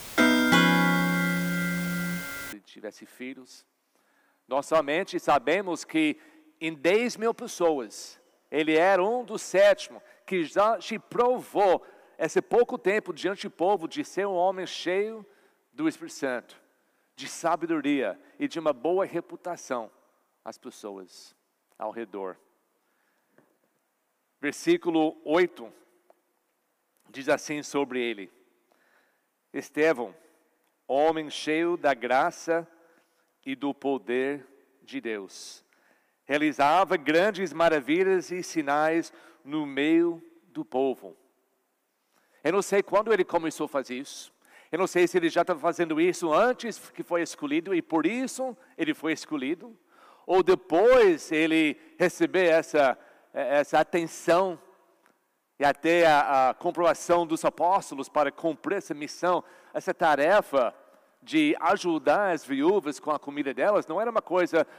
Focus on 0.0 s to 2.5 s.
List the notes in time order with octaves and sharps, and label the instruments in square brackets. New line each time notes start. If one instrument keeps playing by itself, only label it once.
[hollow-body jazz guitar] B3 D#4 E5 [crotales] F6 G6 C7
[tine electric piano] F3 [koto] C#4 B4 [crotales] B6